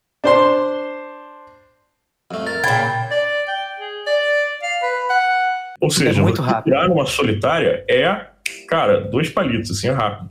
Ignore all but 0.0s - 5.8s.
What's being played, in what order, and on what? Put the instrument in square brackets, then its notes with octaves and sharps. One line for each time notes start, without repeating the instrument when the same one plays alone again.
[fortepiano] D4 C5 C6
[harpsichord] F2 A3
[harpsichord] A#4 [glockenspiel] A6
[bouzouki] A#2 G5 [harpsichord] C#3 [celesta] B5 G#6
[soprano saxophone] D5
G5
G#4
D5
F5
B4
F#5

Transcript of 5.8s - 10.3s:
Ou é seja, é muito rápido. tirar numa solitária é Cara, dois palitos, assim, é rápido.